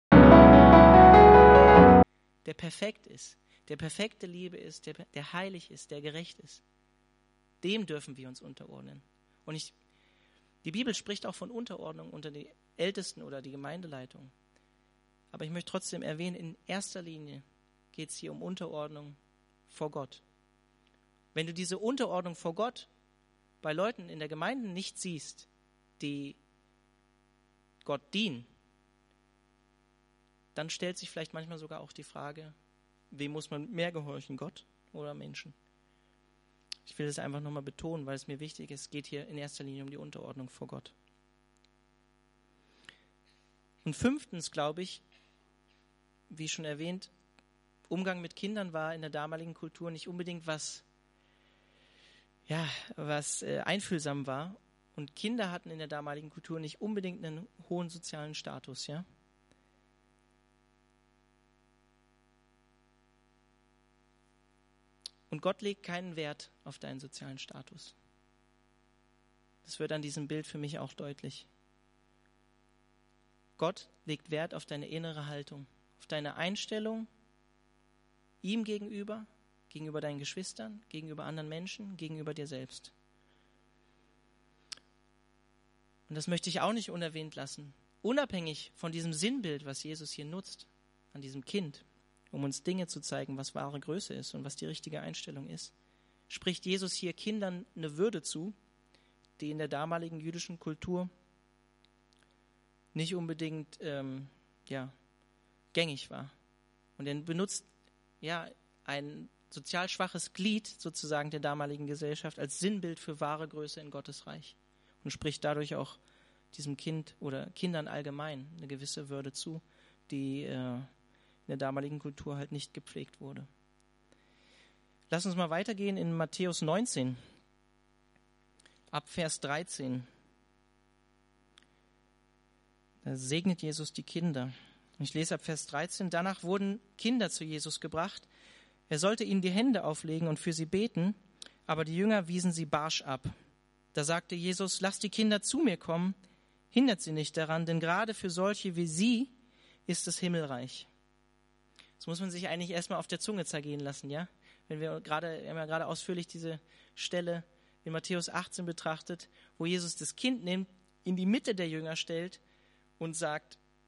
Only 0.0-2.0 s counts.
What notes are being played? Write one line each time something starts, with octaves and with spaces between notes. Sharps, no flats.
C#2 B2 F#3 B3 C#4
C#4
E4
C#4
E4
F#4
G#4
B4
C#5
G#4
F#2 F#3 B3 B4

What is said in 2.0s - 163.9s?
der perfekt ist, der perfekte Liebe ist, der, der heilig ist, der gerecht ist. Dem dürfen wir uns unterordnen. Und ich, die Bibel spricht auch von Unterordnung unter die Ältesten oder die Gemeindeleitung. Aber ich möchte trotzdem erwähnen, in erster Linie geht es hier um Unterordnung vor Gott. Wenn du diese Unterordnung vor Gott bei Leuten in der Gemeinde nicht siehst, die Gott dienen, dann stellt sich vielleicht manchmal sogar auch die Frage, wem muss man mehr gehorchen, Gott oder Menschen? Ich will das einfach nochmal betonen, weil es mir wichtig ist, es geht hier in erster Linie um die Unterordnung vor Gott. Und fünftens, glaube ich, wie schon erwähnt, Umgang mit Kindern war in der damaligen Kultur nicht unbedingt was ja, was äh, einfühlsam war. Und Kinder hatten in der damaligen Kultur nicht unbedingt einen hohen sozialen Status, ja. Und Gott legt keinen Wert auf deinen sozialen Status. Das wird an diesem Bild für mich auch deutlich. Gott legt Wert auf deine innere Haltung, auf deine Einstellung ihm gegenüber gegenüber deinen Geschwistern, gegenüber anderen Menschen, gegenüber dir selbst. Und das möchte ich auch nicht unerwähnt lassen. Unabhängig von diesem Sinnbild, was Jesus hier nutzt, an diesem Kind, um uns Dinge zu zeigen, was wahre Größe ist und was die richtige Einstellung ist, spricht Jesus hier Kindern eine Würde zu, die in der damaligen jüdischen Kultur nicht unbedingt ähm, ja, gängig war. Und er benutzt ja ein sozial schwaches Glied sozusagen der damaligen Gesellschaft als Sinnbild für wahre Größe in Gottes Reich und spricht dadurch auch diesem Kind oder Kindern allgemein eine gewisse Würde zu, die äh, in der damaligen Kultur halt nicht gepflegt wurde. Lass uns mal weitergehen in Matthäus 19, ab Vers 13. Da segnet Jesus die Kinder. Ich lese ab Vers 13. Danach wurden Kinder zu Jesus gebracht, er sollte ihnen die Hände auflegen und für sie beten, aber die Jünger wiesen sie barsch ab. Da sagte Jesus, lasst die Kinder zu mir kommen, hindert sie nicht daran, denn gerade für solche wie sie ist das Himmelreich. Das muss man sich eigentlich erstmal auf der Zunge zergehen lassen, ja? Wenn wir gerade, wir haben ja gerade ausführlich diese Stelle in Matthäus 18 betrachtet, wo Jesus das Kind nimmt, in die Mitte der Jünger stellt und sagt,